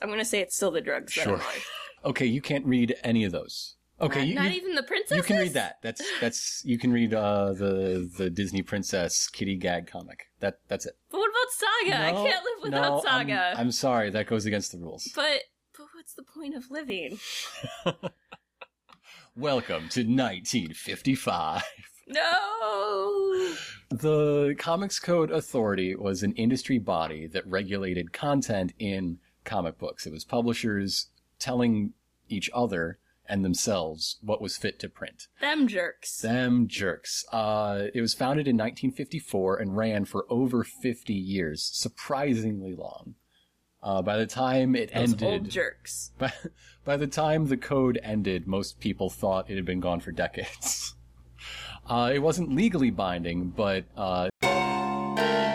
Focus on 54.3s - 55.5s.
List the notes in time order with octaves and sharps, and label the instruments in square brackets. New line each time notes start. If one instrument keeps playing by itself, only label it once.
[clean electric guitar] C#2 F4 [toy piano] G4 C#5 [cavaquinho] F#5 A5 A#5
[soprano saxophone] A3 [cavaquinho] A#4 G5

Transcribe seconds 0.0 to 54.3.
I'm gonna say it's still the drugs. that Sure. Okay, you can't read any of those. Okay, Not, you, not you, even the princess. you can read that. That's that's you can read uh, the the Disney princess kitty gag comic. That that's it. But what about Saga? I can't live without no, Saga. I'm, I'm sorry, that goes against the rules. But but what's the point of living? Welcome to 1955. No. The Comics Code Authority was an industry body that regulated content in comic books. It was publishers telling each other and themselves what was fit to print. Them jerks. Them jerks. Uh, it was founded in 1954 and ran for over 50 years, surprisingly long. Uh, by the time it Those ended, old jerks. by, by the time the code ended, most people thought it had been gone for decades. Uh, it wasn't legally binding, but uh,